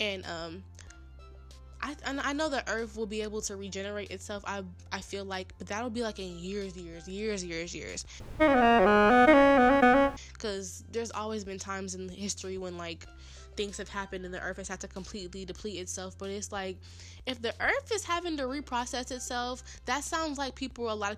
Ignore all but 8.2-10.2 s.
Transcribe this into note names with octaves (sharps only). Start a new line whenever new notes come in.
D#4
C#4
B3
A#3
F#3
G#3
B3
D#4
C#4
B3
C#4
B3
C#4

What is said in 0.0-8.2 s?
And um, I, I know the earth will be able to regenerate itself. I I feel like, but that'll be like in years, years, years, years, years.